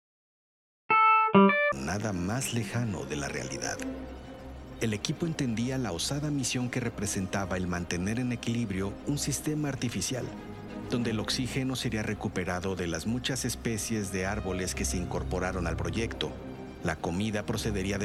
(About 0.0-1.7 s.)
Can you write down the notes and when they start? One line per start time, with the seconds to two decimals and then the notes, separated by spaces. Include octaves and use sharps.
0.90 A4
1.35 G3
1.49 D5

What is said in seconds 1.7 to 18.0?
nada más lejano de la realidad. El equipo entendía la osada misión que representaba el mantener en equilibrio un sistema artificial, donde el oxígeno sería recuperado de las muchas especies de árboles que se incorporaron al proyecto. La comida procedería de